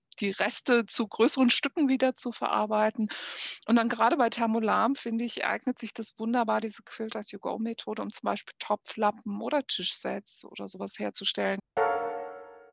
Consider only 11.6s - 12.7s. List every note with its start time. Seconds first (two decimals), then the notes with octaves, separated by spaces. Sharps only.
11.77 A4 A#4 C#5 F5 F#5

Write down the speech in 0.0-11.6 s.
die Reste zu größeren Stücken wieder zu verarbeiten. Und dann gerade bei Thermolarm, finde ich, eignet sich das wunderbar, diese Quilt as You Go Methode, um zum Beispiel Topflappen oder Tischsets oder sowas herzustellen.